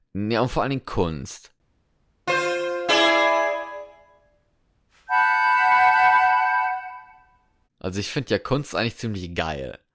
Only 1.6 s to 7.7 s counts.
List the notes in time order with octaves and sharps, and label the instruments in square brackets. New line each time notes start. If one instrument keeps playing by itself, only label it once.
[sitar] F4 C5
E4 G#4 D5
[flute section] F#5 A5 B5 G6